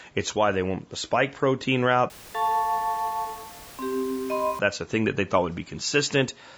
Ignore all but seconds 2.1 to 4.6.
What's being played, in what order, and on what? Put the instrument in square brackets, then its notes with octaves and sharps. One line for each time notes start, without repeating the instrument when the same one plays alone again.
[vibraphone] A4 F5 A5 C#6
C4 G4
D#5 B5 C6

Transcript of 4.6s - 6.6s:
That's the thing that they thought would be consistent.